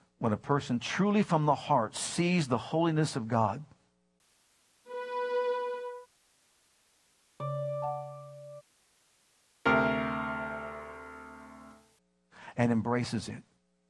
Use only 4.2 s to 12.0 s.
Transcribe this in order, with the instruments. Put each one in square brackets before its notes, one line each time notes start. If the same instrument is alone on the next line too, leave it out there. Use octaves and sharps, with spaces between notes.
[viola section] B4
[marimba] C#3 [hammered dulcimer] D5
[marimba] F#5 A5
[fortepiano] D2 C3 A#4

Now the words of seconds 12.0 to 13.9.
and embraces it.